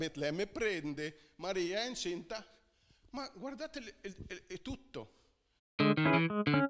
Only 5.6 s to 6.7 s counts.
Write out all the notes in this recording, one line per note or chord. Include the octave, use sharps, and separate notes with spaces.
D3 G#3
D#3
C#4 E4 G#4 B4
E3
G#3
D3
C#4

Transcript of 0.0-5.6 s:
Betlemme, prende Maria incinta, ma guardate, è tutto.